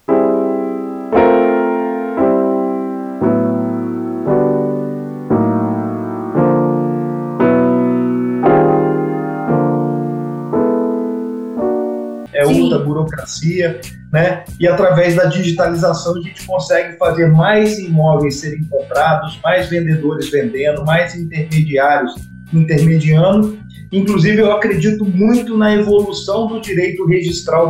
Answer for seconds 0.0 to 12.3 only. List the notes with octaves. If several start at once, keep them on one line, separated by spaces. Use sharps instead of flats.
G3 C4 E4 G#4
A3 C4 F4 A#4
G3 C4 E4
A2 F#3 B3 E4
D3 G3 B3 D4 F#4
A2 F#3 A#3 D#4
D3 F3 A#3
B2 F#3 B3 E4
D#3 G3 C4 F4 G#4
D3 F3 A#3
G#3 B3 E4 A4
A#3 D4 F#4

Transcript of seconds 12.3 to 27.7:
é Sim. outra burocracia né? E através da digitalização a gente consegue fazer mais imóveis serem comprados, mais vendedores vendendo, mais intermediários intermediando. Inclusive, eu acredito muito na evolução do direito registral